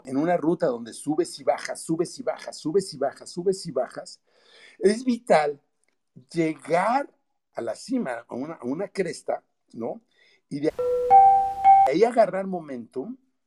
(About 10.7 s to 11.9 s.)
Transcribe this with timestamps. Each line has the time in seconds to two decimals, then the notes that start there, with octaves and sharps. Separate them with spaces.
10.79 B4
11.11 G5
11.65 G5